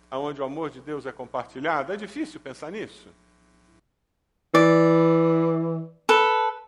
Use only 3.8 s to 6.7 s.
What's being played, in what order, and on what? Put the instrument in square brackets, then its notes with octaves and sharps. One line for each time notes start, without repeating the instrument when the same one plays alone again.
[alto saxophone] E3 [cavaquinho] D5
[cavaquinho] A4 B4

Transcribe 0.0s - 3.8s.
onde o amor de Deus é compartilhado? É difícil pensar nisso?